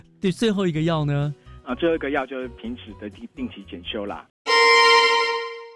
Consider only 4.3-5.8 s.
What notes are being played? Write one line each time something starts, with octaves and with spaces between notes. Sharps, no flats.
A#4 C6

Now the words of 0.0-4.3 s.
对，最后一个药呢？啊，最后一个药就是平时的定定期检修啦。